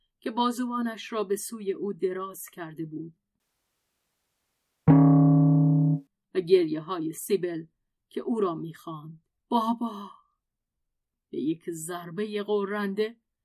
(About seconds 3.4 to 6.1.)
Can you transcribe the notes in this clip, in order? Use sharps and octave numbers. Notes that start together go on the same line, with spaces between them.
D#3 C#4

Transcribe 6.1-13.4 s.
و گریه های سیبل که او را می‌خواند. بابا! به یک ضربه قرنده